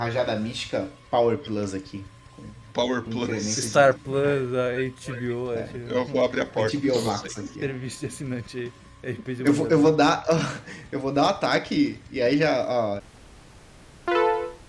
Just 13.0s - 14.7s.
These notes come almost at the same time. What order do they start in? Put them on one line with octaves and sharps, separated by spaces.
F4 B4 A4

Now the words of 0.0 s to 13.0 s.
Rajada Mística Power Plus aqui. Power. Plus. Star Plus, a HBO, É. Eu vou abrir a porta. HBO Max aqui. Serviço de assinante aí. RPG Eu vou, eu vou dar. Eu vou dar um ataque e aí já, ó,